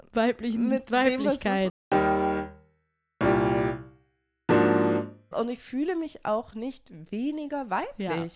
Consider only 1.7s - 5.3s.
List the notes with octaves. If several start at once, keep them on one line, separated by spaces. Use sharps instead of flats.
D#2 D#3 G3
C2 A#2 G3
G#2 F3 A#3 D4 F#4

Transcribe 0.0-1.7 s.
Weiblichen mit dem, was. Weiblichkeit.